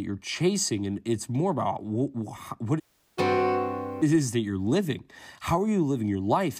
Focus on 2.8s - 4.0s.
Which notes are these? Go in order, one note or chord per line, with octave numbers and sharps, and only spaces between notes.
G2 G3 C4 F#4